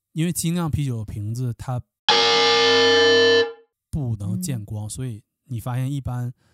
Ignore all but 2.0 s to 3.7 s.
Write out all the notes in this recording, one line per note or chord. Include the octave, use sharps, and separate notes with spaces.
A#4 G#5